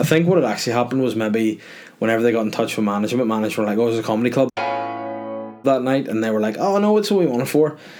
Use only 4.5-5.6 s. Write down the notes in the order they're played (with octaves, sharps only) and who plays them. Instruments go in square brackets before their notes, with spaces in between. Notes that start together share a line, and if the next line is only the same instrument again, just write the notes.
[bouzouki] A2 B3 C#4 [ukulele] F4 G#5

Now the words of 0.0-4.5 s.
I think what had actually happened was maybe whenever they got in touch with management, management were like, "Oh, there's a comedy club